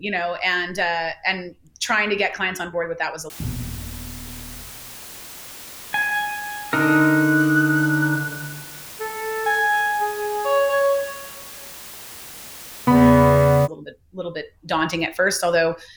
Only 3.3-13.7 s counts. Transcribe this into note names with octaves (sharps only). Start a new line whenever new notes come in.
D#1 B3
G#5
D3 D#4 A#4 F#6
A4
G#5
G#4
C#5
C#5
E2 C#3 B3 B5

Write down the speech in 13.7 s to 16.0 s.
little bit little bit daunting at first although